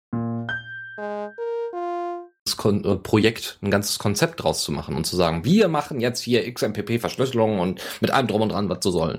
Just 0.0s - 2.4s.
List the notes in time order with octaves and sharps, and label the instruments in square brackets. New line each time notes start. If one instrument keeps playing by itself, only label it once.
[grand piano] A#2
G6
[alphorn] G#3
A#4
F4